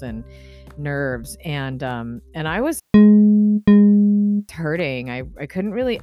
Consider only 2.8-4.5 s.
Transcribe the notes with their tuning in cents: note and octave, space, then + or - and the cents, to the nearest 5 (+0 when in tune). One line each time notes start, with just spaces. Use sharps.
G#3 +15
G#3 -20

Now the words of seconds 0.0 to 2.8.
and nerves. And um and i was